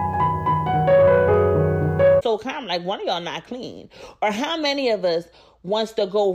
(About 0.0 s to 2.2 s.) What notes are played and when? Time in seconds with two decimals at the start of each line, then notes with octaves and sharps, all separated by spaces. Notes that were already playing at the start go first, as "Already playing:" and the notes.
Already playing: F#2 D#3 G#5 B5
0.13 G#5
0.20 D#3 B5
0.46 D#3 B5
0.66 F#5
0.73 D#3
0.87 C#5
0.99 F#2 C#5
1.07 B4
1.28 F#2 G#4
1.55 D#3
1.81 D#3
1.99 C#5